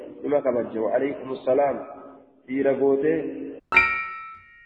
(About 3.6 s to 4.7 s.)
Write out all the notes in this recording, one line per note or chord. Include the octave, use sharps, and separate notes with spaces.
E6 F6 A#6 C#7 D7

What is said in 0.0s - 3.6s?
لما كبجي وعليكم السلام dhiira gootee